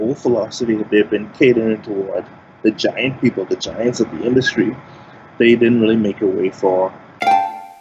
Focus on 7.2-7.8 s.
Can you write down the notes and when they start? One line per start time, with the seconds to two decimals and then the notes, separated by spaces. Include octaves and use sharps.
7.22 F5
7.27 G5
7.31 A5